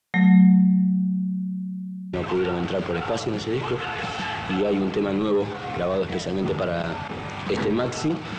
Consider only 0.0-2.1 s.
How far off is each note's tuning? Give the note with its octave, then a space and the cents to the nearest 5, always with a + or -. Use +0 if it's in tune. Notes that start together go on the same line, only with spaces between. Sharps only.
F#3 +0 A3 +0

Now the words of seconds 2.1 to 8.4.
no pudieron entrar por espacio en ese disco. Y hay un tema nuevo grabado especialmente para este maxi,